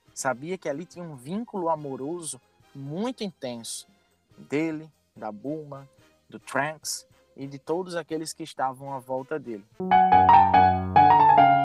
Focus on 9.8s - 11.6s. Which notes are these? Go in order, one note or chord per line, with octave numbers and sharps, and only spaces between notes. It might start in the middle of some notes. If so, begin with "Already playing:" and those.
Already playing: F#3
F#5 G#5
F#2 F#5 G#5
A#5
G5 A5
F#2 F#5 G#5
D3 F#5 G#5
A#5
A5
G#5
C#3 F5 G5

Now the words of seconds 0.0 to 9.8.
Sabia que ali tinha um vínculo amoroso muito intenso dele, da Bulma, do Trunks e de todos aqueles que estavam à volta dele.